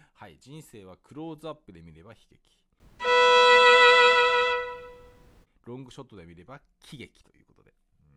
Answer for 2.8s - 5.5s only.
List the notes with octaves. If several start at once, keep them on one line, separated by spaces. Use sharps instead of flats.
B4 E5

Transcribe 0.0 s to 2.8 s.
はい、人生はクローズアップで見れば悲劇、